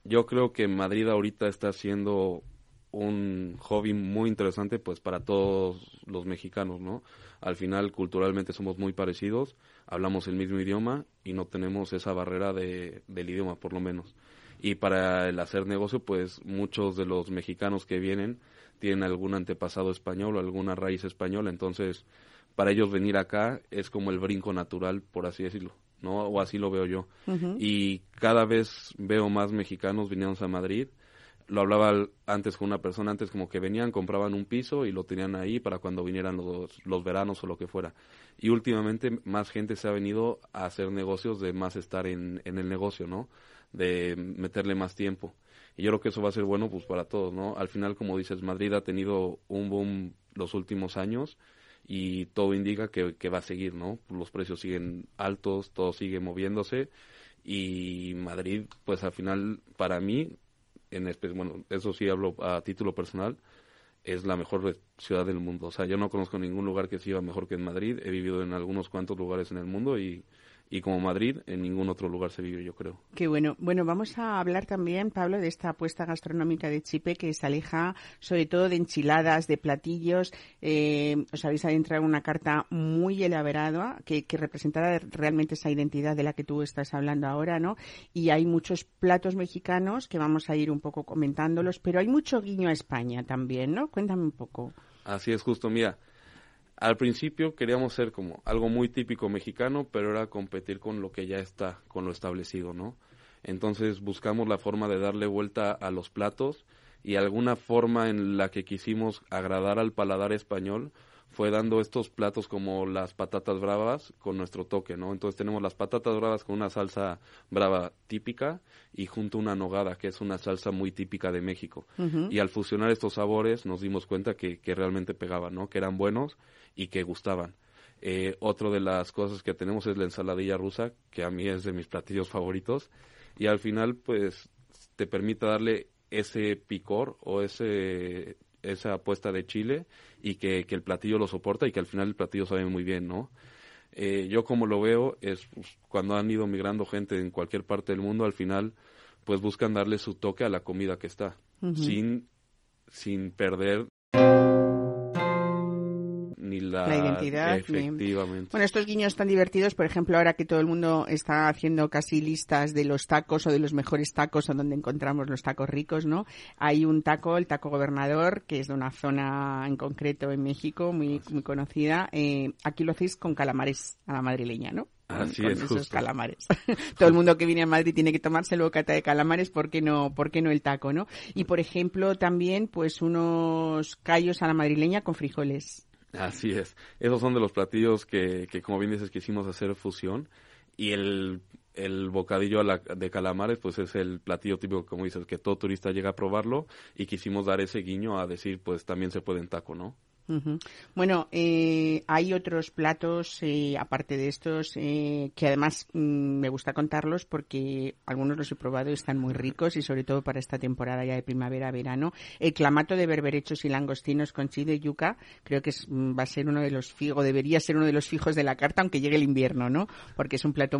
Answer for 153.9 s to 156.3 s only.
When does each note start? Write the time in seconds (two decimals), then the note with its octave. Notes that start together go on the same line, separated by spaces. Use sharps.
154.14 C2 B2 C4 G4
155.15 F3 C5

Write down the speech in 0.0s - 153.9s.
yo creo que Madrid ahorita está siendo un hobby muy interesante pues para todos los mexicanos, ¿no? Al final culturalmente somos muy parecidos, hablamos el mismo idioma y no tenemos esa barrera de, del idioma por lo menos. Y para el hacer negocio pues muchos de los mexicanos que vienen tienen algún antepasado español o alguna raíz española, entonces para ellos venir acá es como el brinco natural, por así decirlo, ¿no? O así lo veo yo. Y cada vez veo más mexicanos viniendo a Madrid. Lo hablaba antes con una persona, antes como que venían, compraban un piso y lo tenían ahí para cuando vinieran los, los veranos o lo que fuera. Y últimamente más gente se ha venido a hacer negocios de más estar en, en el negocio, ¿no? De meterle más tiempo. Y yo creo que eso va a ser bueno pues para todos, ¿no? Al final, como dices, Madrid ha tenido un boom los últimos años y todo indica que, que va a seguir, ¿no? Los precios siguen altos, todo sigue moviéndose y Madrid, pues al final, para mí, en bueno, eso sí hablo a título personal, es la mejor ciudad del mundo. O sea, yo no conozco ningún lugar que siga mejor que en Madrid. He vivido en algunos cuantos lugares en el mundo y, y como Madrid, en ningún otro lugar se vive, yo creo. Qué bueno. Bueno, vamos a hablar también, Pablo, de esta apuesta gastronómica de Chipe que se aleja sobre todo de enchiladas, de platillos. Eh, os habéis adentrado en una carta muy elaborada que, que representará realmente esa identidad de la que tú estás hablando ahora, ¿no? Y hay muchos platos mexicanos que vamos a ir un poco comentándolos, pero hay mucho guiño a España también, ¿no? Cuéntame un poco. Así es, justo. Mira, al principio queríamos ser como algo muy típico mexicano, pero era competir con lo que ya está, con lo establecido, ¿no? Entonces buscamos la forma de darle vuelta a los platos y alguna forma en la que quisimos agradar al paladar español fue dando estos platos como las patatas bravas con nuestro toque, ¿no? Entonces tenemos las patatas bravas con una salsa brava típica y junto una nogada, que es una salsa muy típica de México. Y al fusionar estos sabores nos dimos cuenta que, que realmente pegaban, ¿no? Que eran buenos y que gustaban. Eh, otro de las cosas que tenemos es la ensaladilla rusa, que a mí es de mis platillos favoritos. Y al final, pues, te permite darle ese picor o ese esa apuesta de chile y que, que el platillo lo soporta y que al final el platillo sabe muy bien, ¿no? Eh, yo como lo veo es pues, cuando han ido migrando gente en cualquier parte del mundo, al final pues buscan darle su toque a la comida que está, sin sin perder